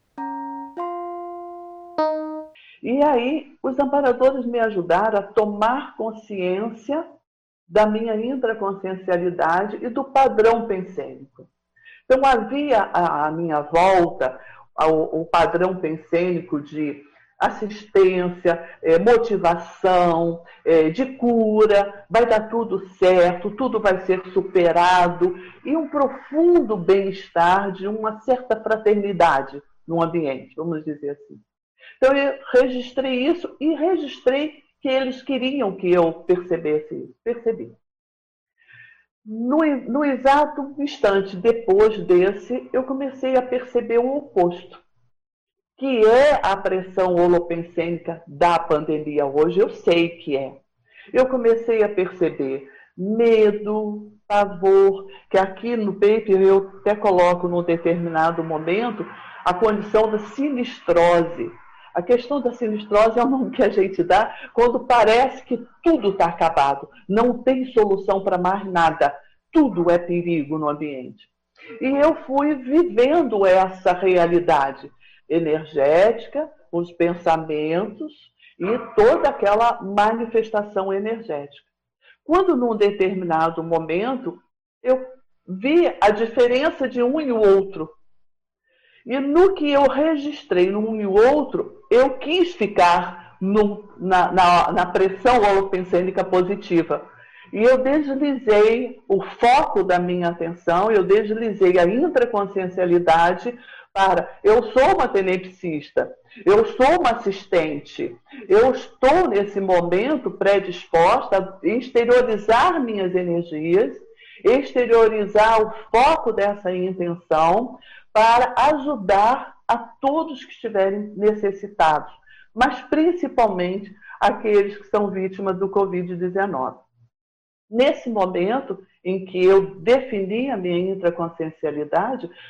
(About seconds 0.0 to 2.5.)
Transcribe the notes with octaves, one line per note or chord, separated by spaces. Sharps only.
C#4 A#5
F4 F5 C6
D#4